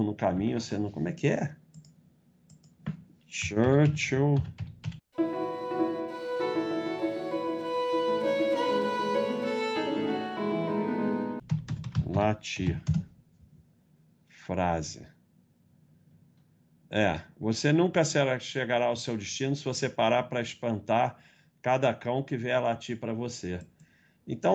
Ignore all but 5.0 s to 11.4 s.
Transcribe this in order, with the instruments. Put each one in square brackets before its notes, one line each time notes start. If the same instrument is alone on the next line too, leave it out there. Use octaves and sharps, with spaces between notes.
[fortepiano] E4 [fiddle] B4
[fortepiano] F#4
F#4
E4
[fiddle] B4
[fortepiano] F#4 [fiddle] A4
[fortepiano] E4
E4
F#4
[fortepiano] E4 [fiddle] C#5
[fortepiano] F#4
[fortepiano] E4 [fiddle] B4
[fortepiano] E4
[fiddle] B4
[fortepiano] E4
A3
[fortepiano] D#4 [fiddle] C#5
[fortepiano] E4
[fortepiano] C#4 [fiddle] B4
[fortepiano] G#3
[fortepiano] A3 [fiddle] B4
[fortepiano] G#3
[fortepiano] A3 [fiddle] C#5
[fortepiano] B3
[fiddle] A4
[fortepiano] D#4 [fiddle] G#4
[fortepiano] C#4
A3
[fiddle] F#4
[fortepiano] G#3 [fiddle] E4
[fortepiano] E3
[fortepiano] G#3 [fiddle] D#4
[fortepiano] A3
B3
G#3